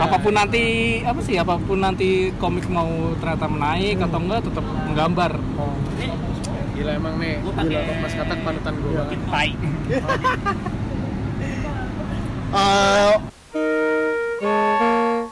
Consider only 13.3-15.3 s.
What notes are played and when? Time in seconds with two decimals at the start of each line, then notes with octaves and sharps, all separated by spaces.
13.55 D#4 A#4
14.41 G#3 C#5 A5
14.80 A#3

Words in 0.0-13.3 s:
apa pun nanti apa sih apa pun nanti komik mau ternyata menaik atau enggak tetap menggambar. Oh. gila emang nih. Mas katak panutan gue banget. Tai. Eh,